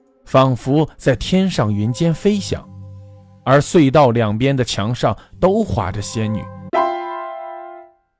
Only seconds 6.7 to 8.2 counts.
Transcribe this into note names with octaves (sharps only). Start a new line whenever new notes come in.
F4 E5 G5 B5 C6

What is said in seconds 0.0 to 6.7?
仿佛在天上云间飞翔。而隧道两边的墙上都画着仙女，